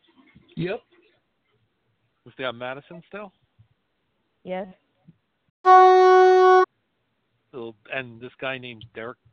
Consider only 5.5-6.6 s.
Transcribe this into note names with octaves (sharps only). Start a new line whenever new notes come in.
F#4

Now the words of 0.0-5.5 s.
Yep. We still got Madison still. Yes.